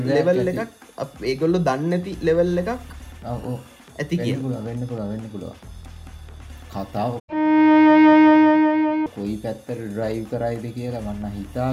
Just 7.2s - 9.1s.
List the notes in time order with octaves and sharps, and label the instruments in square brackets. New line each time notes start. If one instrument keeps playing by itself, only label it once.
[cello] D#4